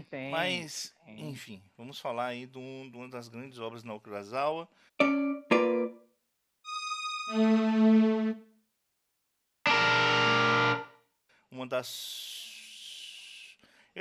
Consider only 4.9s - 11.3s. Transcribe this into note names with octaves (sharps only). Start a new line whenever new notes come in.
C#4 D5
A#3 F4 B4 D5
D#6
A3
D4 A#4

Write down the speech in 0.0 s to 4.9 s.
tem. Mas, tem. enfim, vamos falar aí de, um, de uma das grandes obras na Urasawa.